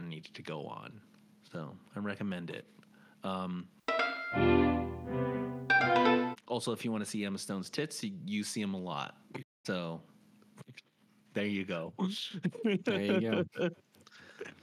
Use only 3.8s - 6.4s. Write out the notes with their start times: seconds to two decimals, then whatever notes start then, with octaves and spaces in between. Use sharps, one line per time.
3.88 E5
3.99 F5
4.35 E2 B2 G3 D4 F4
5.08 C3 G3 B3
5.70 G5
5.81 B2 B3 F4 F5
5.96 B4
6.05 A4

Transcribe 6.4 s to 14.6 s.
also, if you want to see Emma Stone's tits, you, you see them a lot. So there you go. There you go.